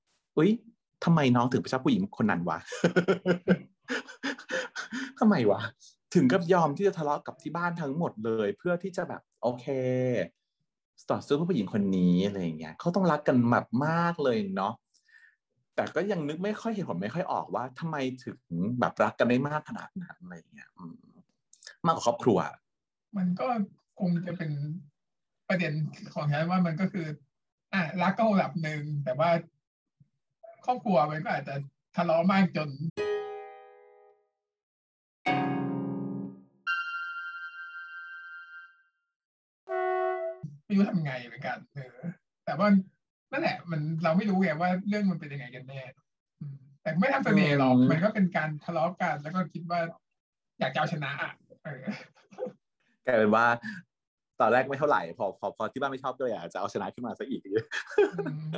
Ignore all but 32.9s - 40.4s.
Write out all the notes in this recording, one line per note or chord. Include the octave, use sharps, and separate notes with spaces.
G#4 B4 D#5 G5
C2 C#3 F3 D#4 F#5
F6 G6
F#4 E5